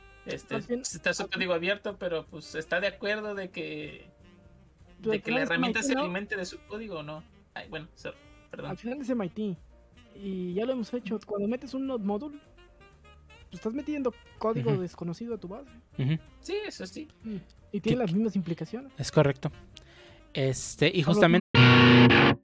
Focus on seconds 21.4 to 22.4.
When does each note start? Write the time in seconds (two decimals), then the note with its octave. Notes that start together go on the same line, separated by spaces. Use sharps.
21.55 B2 A#4
22.10 C#2 A#2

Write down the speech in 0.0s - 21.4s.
este, bien- está su código abierto, pero pues está de acuerdo de que, de que la herramienta se alimente de su código o no. Ay, bueno, sorry, perdón. Al final es MIT. Y ya lo hemos hecho. Cuando metes un node module, pues estás metiendo código desconocido a tu base. Sí, eso sí. Y tiene las mismas implicaciones. es correcto. Este, y Solo tú justamente...